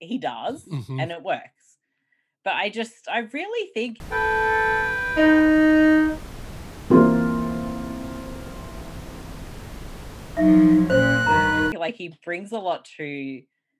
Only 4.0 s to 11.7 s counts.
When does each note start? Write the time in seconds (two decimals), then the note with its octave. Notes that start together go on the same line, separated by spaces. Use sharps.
4.11 A4 B4 G5
5.17 D#4
6.90 E3 A#3 C4 F4
10.37 F3 F#3 D#4 E5
10.90 A#2 C#4 C5 F#6
11.27 G2 D#3 A#4 B4 A#5